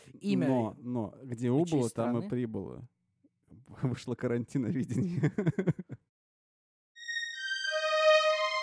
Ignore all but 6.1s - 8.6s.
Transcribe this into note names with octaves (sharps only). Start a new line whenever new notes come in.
A#6
G6
D#5
C6